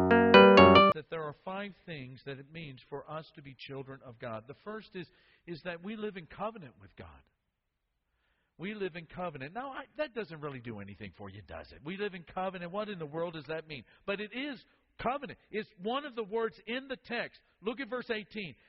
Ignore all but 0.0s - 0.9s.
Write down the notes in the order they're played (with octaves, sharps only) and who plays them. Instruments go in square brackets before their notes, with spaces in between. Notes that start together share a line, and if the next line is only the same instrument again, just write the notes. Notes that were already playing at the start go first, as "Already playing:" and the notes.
Already playing: [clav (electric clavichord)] F#2
A#3
G3 B4
F#2 C#5
D5